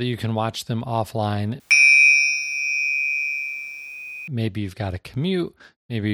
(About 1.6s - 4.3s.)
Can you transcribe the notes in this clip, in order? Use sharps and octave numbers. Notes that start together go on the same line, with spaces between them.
D7 D#7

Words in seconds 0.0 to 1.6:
you can watch them offline,